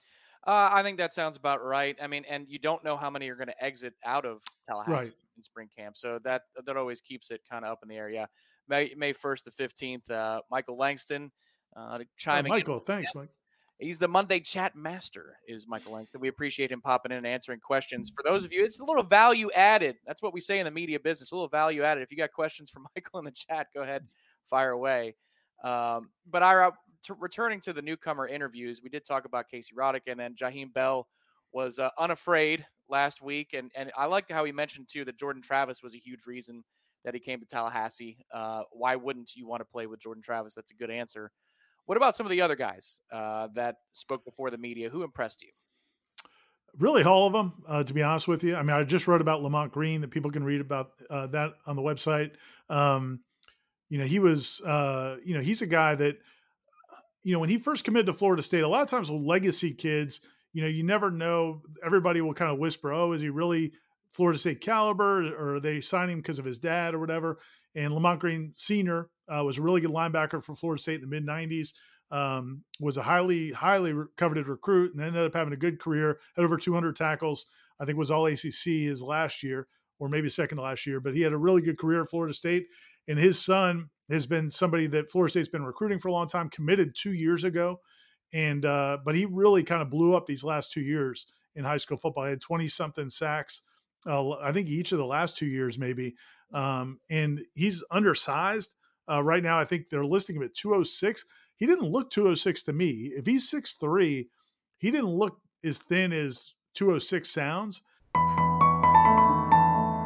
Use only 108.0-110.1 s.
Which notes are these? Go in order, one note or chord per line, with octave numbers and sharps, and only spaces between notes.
E2 B5
E2 B5
E2 C#6
E2 B5
A5
A3 B5
B5
D#3
E2 A5
A3